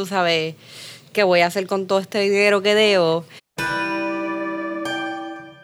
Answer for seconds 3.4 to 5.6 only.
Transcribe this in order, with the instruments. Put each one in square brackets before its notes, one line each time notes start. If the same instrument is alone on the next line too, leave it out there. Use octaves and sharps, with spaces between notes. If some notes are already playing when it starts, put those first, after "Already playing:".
[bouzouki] G3 [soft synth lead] E4 [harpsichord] B4 [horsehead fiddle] D5
[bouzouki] G5